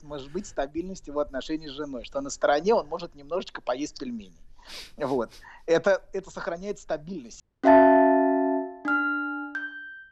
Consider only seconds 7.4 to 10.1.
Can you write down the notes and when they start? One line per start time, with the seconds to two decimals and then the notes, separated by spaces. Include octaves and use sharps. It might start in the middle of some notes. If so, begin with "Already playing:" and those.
7.64 C#4 F#4 E5 F5 A5 A6
8.85 D4 F6
9.55 G6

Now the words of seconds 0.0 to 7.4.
может быть, стабильность его отношений с женой, что на стороне он может немножечко поесть пельменей. Вот. Это, это сохраняет стабильность